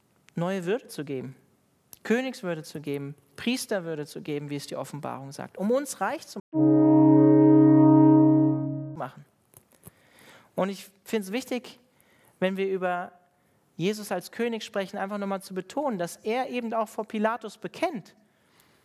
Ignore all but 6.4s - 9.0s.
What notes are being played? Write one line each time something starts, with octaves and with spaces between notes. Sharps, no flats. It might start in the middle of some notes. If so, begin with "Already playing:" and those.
C#3 D#4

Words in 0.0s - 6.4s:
neue Würde zu geben, Königswürde zu geben, Priesterwürde zu geben, wie es die Offenbarung sagt, um uns reich zu